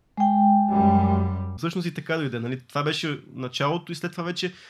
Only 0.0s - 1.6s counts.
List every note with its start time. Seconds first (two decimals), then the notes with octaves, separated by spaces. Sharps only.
0.17 G#3 G5
0.69 F#2 G3